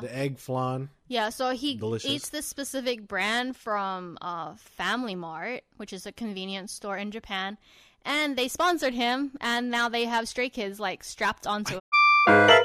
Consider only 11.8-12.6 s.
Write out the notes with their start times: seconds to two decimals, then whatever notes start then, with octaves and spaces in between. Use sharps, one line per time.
11.93 D6
12.27 G#2 B4 C5 F5
12.48 A#4 B4 E5 F5 A5 F#7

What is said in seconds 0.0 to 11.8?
the egg flan. Yeah, so he Delicious. eats this specific brand from uh, Family Mart, which is a convenience store in Japan, and they sponsored him, and now they have Stray Kids like strapped onto it.